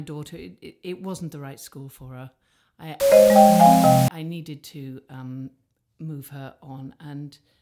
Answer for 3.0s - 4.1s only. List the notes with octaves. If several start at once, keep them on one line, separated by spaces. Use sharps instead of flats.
C#5
G#3 C5 D#5
G#3
D#5 G5
F3
F5 G#5
C4
C3 D#5 G5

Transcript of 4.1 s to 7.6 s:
I needed to um, move her on. And,